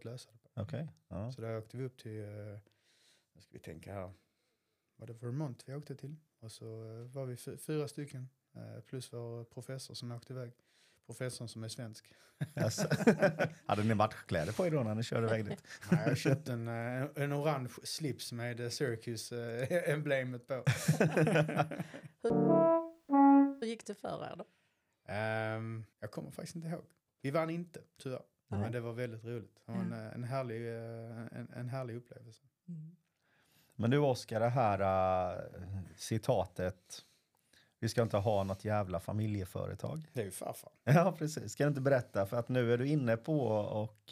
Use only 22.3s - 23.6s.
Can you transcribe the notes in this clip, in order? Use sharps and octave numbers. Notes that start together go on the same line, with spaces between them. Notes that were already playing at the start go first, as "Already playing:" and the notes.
Already playing: D3 F#3 A#3
E4
C#4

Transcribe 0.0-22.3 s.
lösa det. Okay. Ja. Så där åkte vi upp till nu ska vi tänka här. Var det Vermont vi åkte till? Och så eh, var vi fyra stycken. Eh, plus vår professor som åkte iväg. Professorn som är svensk. Yes. Hade ni matchkläder på er då när ni körde iväg dit? Nej, jag köpte en, eh, en orange slips med Syracuse-emblemet på. Hur